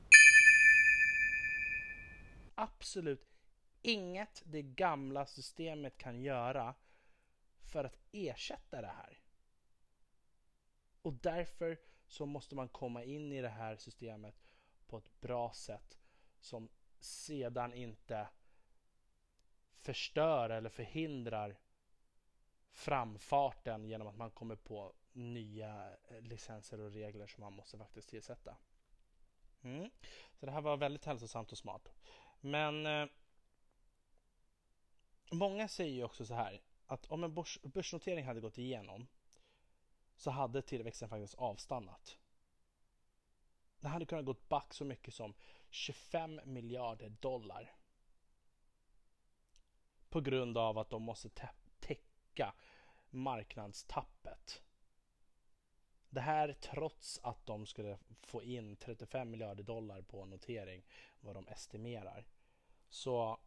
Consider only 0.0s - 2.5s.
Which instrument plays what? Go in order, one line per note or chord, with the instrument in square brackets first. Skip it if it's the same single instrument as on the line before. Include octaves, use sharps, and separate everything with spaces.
[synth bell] A6 D7 D#7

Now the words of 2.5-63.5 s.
absolut inget det gamla systemet kan göra för att ersätta det här. Och därför så måste man komma in i det här systemet på ett bra sätt som sedan inte förstör eller förhindrar framfarten genom att man kommer på nya eh, licenser och regler som man måste faktiskt tillsätta. Mm. Så det här var väldigt hälsosamt och smart. Men eh, många säger ju också så här att om en börs, börsnotering hade gått igenom så hade tillväxten faktiskt avstannat. Den hade kunnat gått back så mycket som 25 miljarder dollar. På grund av att de måste täcka marknadstappet. Det här trots att de skulle få in 35 miljarder dollar på notering vad de estimerar. Så